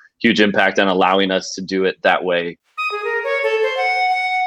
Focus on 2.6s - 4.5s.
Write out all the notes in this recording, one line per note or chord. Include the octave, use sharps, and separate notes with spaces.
D#6
G#4
A#4
C#5
A4
C5
F#5
F#5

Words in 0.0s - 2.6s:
huge impact on allowing us to do it that way.